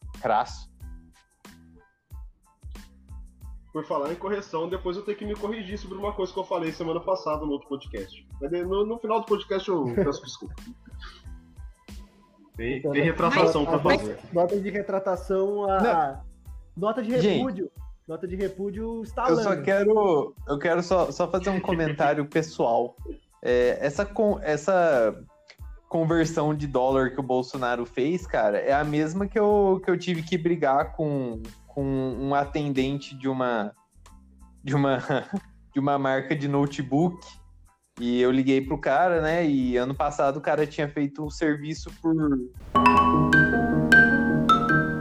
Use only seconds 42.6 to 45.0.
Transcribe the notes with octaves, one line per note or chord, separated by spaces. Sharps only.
E2 C#6
B5
E2 C#6
D#3
D#3 G6
A#3
D#3
A#3 G6
C#4
D#3
A#3 E6
D#3 G6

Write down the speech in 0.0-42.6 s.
crasso. Por falar em correção, depois eu tenho que me corrigir sobre uma coisa que eu falei semana passada no outro podcast. Mas no, no final do podcast eu peço desculpa. Tem, tem retratação pra Mas- fazer. Nota de retratação, a, Não. nota de Gente. repúdio. Nota de repúdio Eu instalando. só quero, eu quero só, só fazer um comentário pessoal. É, essa, con- essa conversão de dólar que o Bolsonaro fez, cara, é a mesma que eu, que eu tive que brigar com, com um atendente de uma, de uma de uma marca de notebook. E eu liguei pro cara, né? E ano passado o cara tinha feito um serviço por